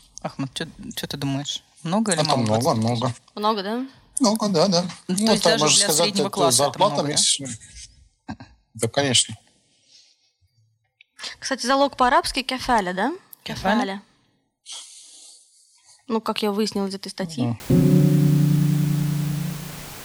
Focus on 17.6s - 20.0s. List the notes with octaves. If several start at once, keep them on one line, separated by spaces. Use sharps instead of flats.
D3 F3 F#3 C4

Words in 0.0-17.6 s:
Ахмад, что ты думаешь? Много или Это мало? много, много. Много, да? Много, да, да. Ну, то Ну, есть даже можно для сказать, среднего это класса это зарплата много, да? месячная. Да, конечно. Кстати, залог по-арабски кафаля, да? Кафаля? Ну, как я выяснила из этой статьи.